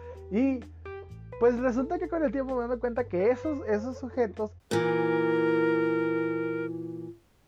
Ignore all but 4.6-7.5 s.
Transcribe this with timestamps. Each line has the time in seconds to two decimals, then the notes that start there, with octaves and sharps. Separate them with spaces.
4.71 A#2 E3 A#4